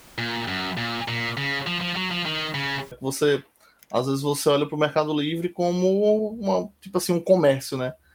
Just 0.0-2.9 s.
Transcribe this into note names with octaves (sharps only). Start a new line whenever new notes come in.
A#2
F#2
A#2
A#2
C#3
F3
F3
F#3
F3
D#3
C#3